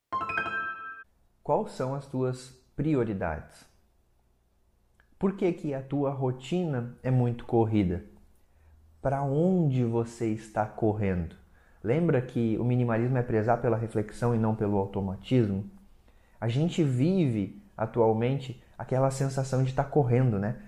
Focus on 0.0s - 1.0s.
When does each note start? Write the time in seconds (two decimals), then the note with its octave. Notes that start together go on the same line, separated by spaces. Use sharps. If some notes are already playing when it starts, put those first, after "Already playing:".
0.13 C6
0.21 E6
0.29 D#7
0.37 G6
0.46 E6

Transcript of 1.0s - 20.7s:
Quais são as tuas prioridades. Por que, que a tua rotina é muito corrida? Para onde você está correndo? Lembra que o minimalismo é prezar pela reflexão e não pelo automatismo? A gente vive atualmente aquela sensação de estar correndo, né?